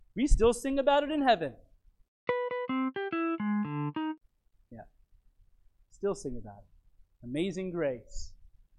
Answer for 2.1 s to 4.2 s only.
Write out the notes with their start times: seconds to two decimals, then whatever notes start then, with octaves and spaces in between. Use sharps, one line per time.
2.29 B4
2.51 B4
2.69 C4
2.96 G4
3.12 E4
3.40 G#3
3.65 D3
3.96 D#4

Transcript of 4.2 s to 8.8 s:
Yeah. Still sing about it. Amazing grace.